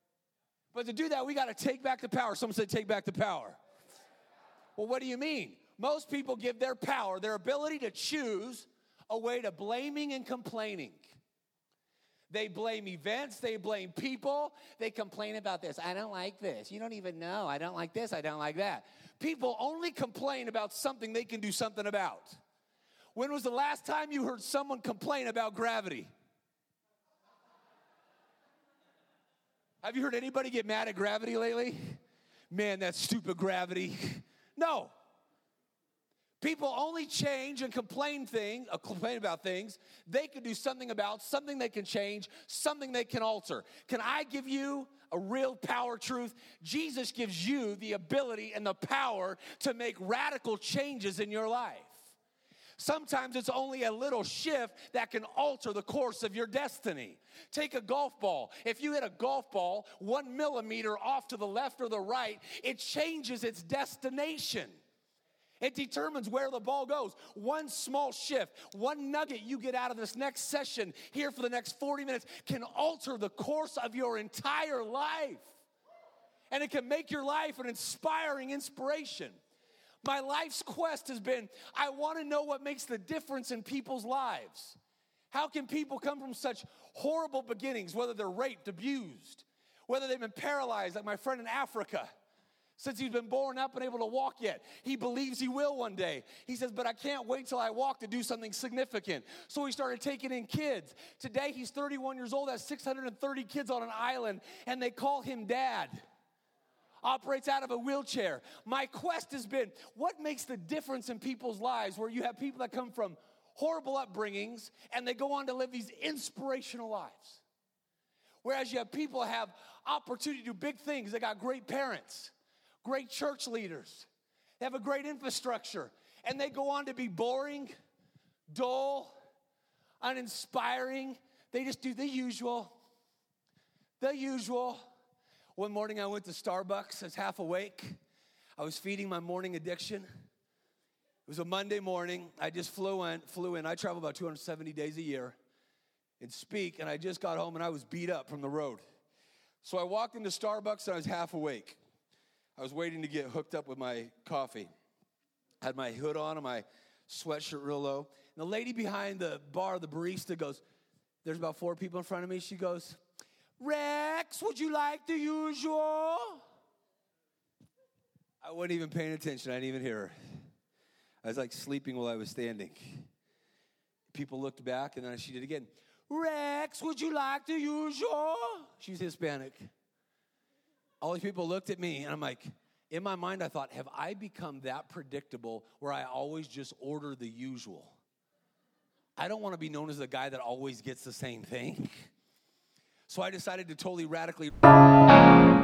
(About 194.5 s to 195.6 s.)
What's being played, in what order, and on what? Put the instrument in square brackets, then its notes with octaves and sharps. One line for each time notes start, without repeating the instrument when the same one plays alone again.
[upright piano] C#3 [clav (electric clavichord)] E4 D5 [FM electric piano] D#5 F5 A5
[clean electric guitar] F3 G#3 A#3 [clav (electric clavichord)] C#4 F#5 G#5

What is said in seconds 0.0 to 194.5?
But to do that, we got to take back the power. Someone said, take back the power. Well, what do you mean? Most people give their power, their ability to choose, away to blaming and complaining. They blame events, they blame people, they complain about this. I don't like this. You don't even know. I don't like this, I don't like that. People only complain about something they can do something about. When was the last time you heard someone complain about gravity? Have you heard anybody get mad at gravity lately? Man, that stupid gravity. No. People only change and complain thing, uh, complain about things they can do something about, something they can change, something they can alter. Can I give you a real power truth? Jesus gives you the ability and the power to make radical changes in your life. Sometimes it's only a little shift that can alter the course of your destiny. Take a golf ball. If you hit a golf ball one millimeter off to the left or the right, it changes its destination. It determines where the ball goes. One small shift, one nugget you get out of this next session here for the next 40 minutes can alter the course of your entire life. And it can make your life an inspiring inspiration. My life's quest has been I want to know what makes the difference in people's lives. How can people come from such horrible beginnings, whether they're raped, abused, whether they've been paralyzed, like my friend in Africa? Since he's been born up and able to walk yet. He believes he will one day. He says, But I can't wait till I walk to do something significant. So he started taking in kids. Today he's 31 years old, has 630 kids on an island, and they call him dad. Operates out of a wheelchair. My quest has been what makes the difference in people's lives where you have people that come from horrible upbringings and they go on to live these inspirational lives. Whereas you have people have opportunity to do big things, they got great parents great church leaders, they have a great infrastructure, and they go on to be boring, dull, uninspiring. They just do the usual. The usual. One morning I went to Starbucks, I was half awake. I was feeding my morning addiction. It was a Monday morning. I just flew in, flew in. I travel about 270 days a year and speak, and I just got home and I was beat up from the road. So I walked into Starbucks and I was half awake. I was waiting to get hooked up with my coffee. I had my hood on and my sweatshirt real low. And the lady behind the bar, the barista, goes, There's about four people in front of me. She goes, Rex, would you like the usual? I wasn't even paying attention. I didn't even hear her. I was like sleeping while I was standing. People looked back and then she did again. Rex, would you like the usual? She's Hispanic all these people looked at me and I'm like, in my mind, I thought, have I become that predictable where I always just order the usual? I don't want to be known as the guy that always gets the same thing. So I decided to totally radically